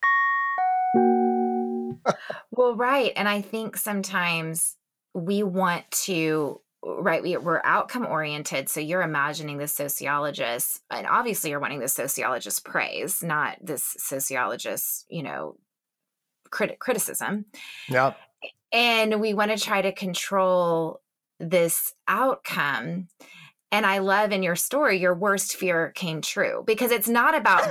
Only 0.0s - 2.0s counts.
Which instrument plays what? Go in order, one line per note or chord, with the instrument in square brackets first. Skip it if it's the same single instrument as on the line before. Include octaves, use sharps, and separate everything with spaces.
[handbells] C#6 A#6
F#5
[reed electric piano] A#3 F#4 G5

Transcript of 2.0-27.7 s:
well, right. And I think sometimes we want to right we, we're outcome oriented so you're imagining this sociologist and obviously you're wanting the sociologist praise not this sociologist you know crit- criticism yeah and we want to try to control this outcome and I love in your story, your worst fear came true because it's not about